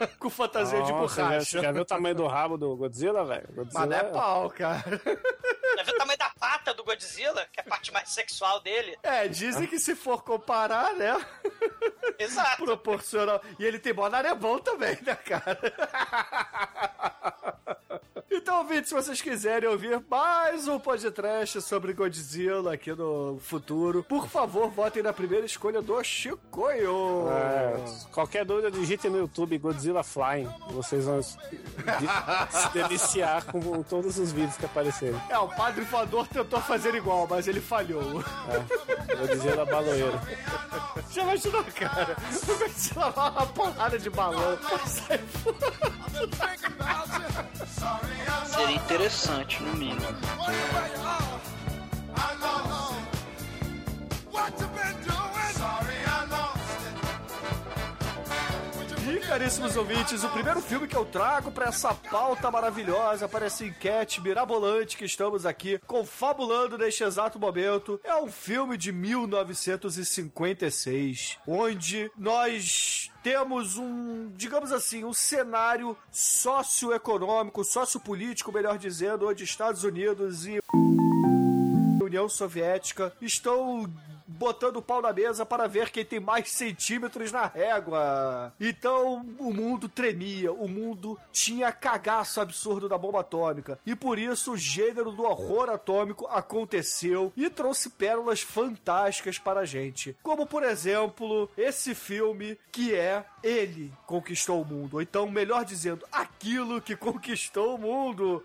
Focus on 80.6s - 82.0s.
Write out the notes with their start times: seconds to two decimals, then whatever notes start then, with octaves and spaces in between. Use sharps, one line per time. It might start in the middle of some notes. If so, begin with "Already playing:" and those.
80.69 A#5
80.74 E3 A3 C4 E4 A5
80.99 A5
81.12 A#5
81.24 C3 G3 C4 F4 G5
81.74 E3 A3 C4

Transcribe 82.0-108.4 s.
União Soviética estão botando o pau na mesa para ver quem tem mais centímetros na régua. Então o mundo tremia, o mundo tinha cagaço absurdo da bomba atômica. E por isso o gênero do horror atômico aconteceu e trouxe pérolas fantásticas para a gente. Como por exemplo, esse filme que é Ele Conquistou o Mundo. Ou então, melhor dizendo, aquilo que conquistou o mundo.